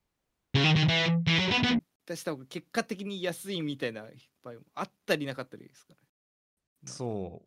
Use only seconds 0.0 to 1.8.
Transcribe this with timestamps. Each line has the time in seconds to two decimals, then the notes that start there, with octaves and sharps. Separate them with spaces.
0.55 C#3
0.64 D#3
0.76 D#3
0.88 E3
1.27 E3
1.39 F#3
1.51 B3
1.63 B3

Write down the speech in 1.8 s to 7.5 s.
出した方が結果的に安いみたいな場合もあったりなかったりですからねそう。